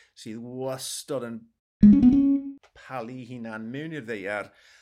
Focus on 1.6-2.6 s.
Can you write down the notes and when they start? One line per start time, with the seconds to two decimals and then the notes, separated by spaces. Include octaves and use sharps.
1.83 G#3
1.93 C#4
2.03 B3
2.12 C#4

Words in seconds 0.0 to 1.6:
sydd wastod yn